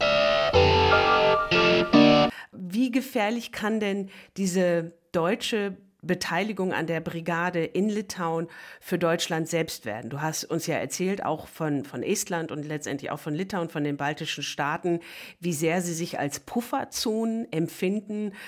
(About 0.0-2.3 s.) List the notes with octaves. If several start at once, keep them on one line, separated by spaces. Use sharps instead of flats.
D5 E5
F2 G4 A4 B4
D#5 D6 F6
F3 A3
A#3 D4 F#4 D5 D#5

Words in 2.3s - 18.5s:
Wie gefährlich kann denn diese deutsche Beteiligung an der Brigade in Litauen für Deutschland selbst werden. Du hast uns ja erzählt, auch von, von Estland und letztendlich auch von Litauen, von den baltischen Staaten, wie sehr sie sich als Pufferzonen empfinden